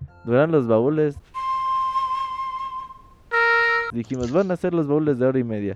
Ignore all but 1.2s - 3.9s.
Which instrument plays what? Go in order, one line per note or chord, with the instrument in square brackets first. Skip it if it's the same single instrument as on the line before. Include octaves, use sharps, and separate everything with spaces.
[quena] C6
[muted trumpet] A#4 [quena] E6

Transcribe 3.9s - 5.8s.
Dijimos, van a ser los baúles de hora y media.